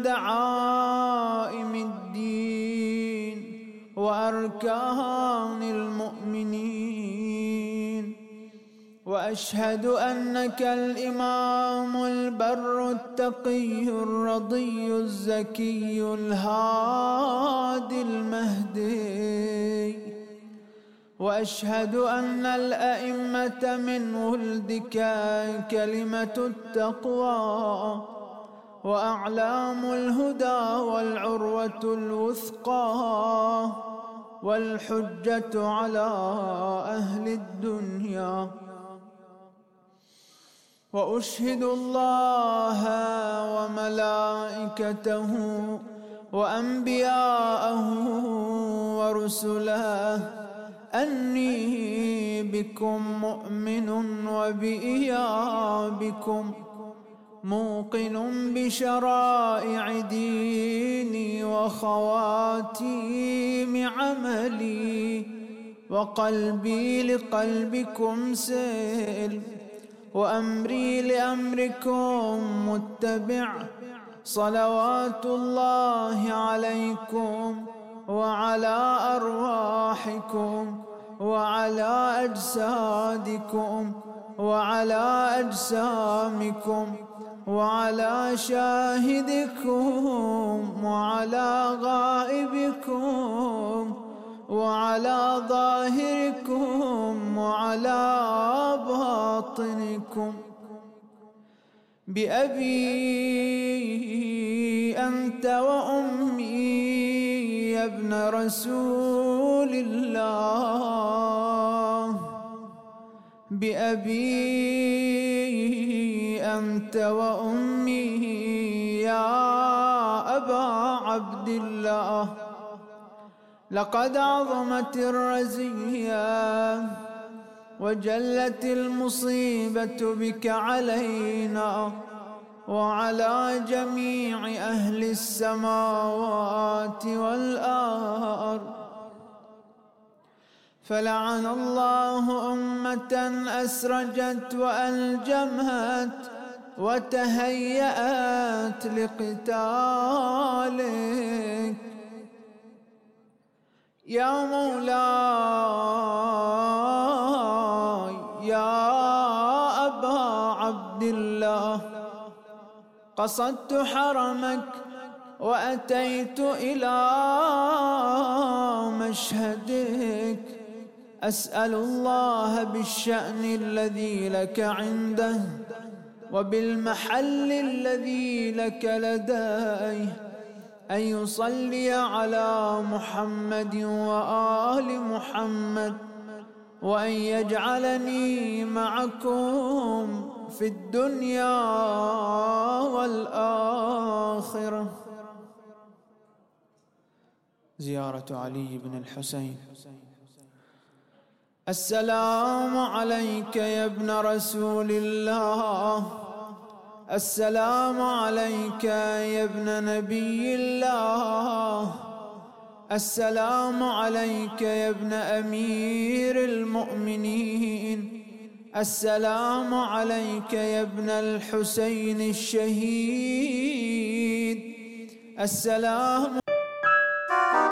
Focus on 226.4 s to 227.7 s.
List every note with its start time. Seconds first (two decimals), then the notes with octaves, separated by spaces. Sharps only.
226.48 D5
226.83 E6 F#6 G#6
227.29 F4 F#4 D5
227.53 B3 D#4 G4